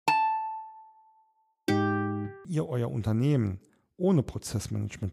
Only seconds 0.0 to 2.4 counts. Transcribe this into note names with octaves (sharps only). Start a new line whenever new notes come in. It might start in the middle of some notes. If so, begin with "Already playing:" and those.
A5
G#2 G#3 D#4 G4